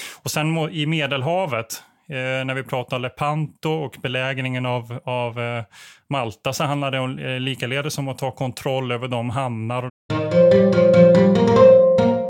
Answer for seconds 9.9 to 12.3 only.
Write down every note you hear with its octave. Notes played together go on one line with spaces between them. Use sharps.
D#3
F3
G3
F3
F3
G3
A#3
A#3
C4
A#3